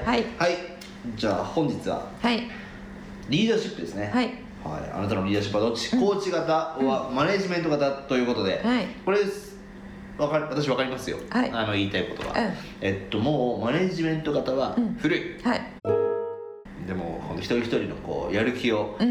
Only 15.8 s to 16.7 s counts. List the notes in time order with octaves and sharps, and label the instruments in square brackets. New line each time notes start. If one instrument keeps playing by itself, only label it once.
[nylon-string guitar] G#4 A#4 E5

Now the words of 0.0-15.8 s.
はい、はい、じゃあ本日ははい。リーダーシップですね。はい。はい、あなたのリーダーシップはどっち、うん、コーチ型はマネジメント型ということで、はい、これわか私分かりますよ、はい、あの言いたいことは、うん、えっともうマネジメント型は古い、うん、はい、